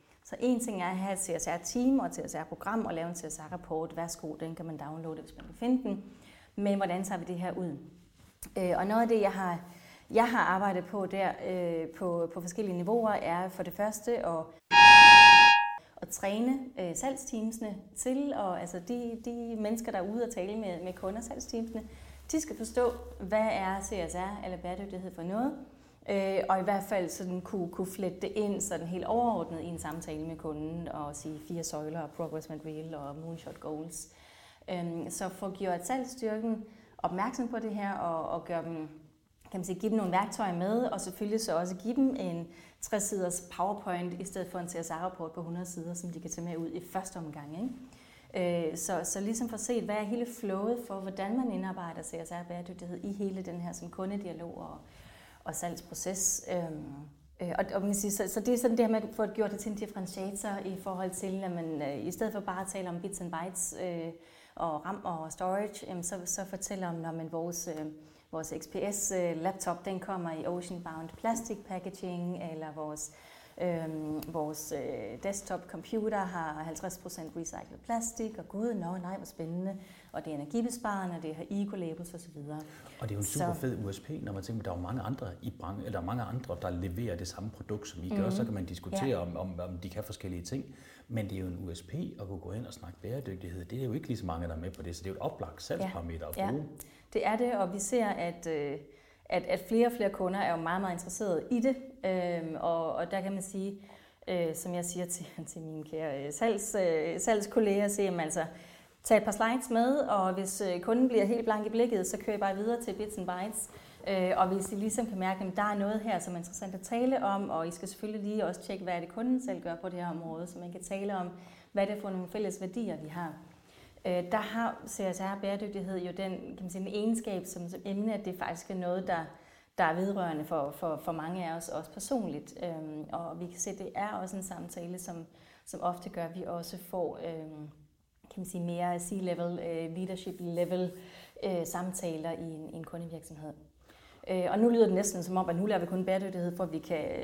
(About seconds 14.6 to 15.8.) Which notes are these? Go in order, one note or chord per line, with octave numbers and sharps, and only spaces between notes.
G#5 A#5